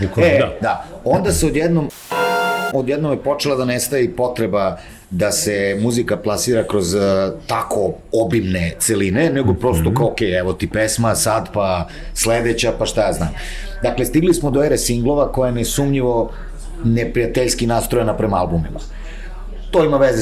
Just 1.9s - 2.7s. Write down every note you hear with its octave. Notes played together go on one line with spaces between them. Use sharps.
D3 F#3 A3 A#3 G#4 B4 F5 F6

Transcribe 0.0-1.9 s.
bukvalno, e, da. da. Onda se odjednom,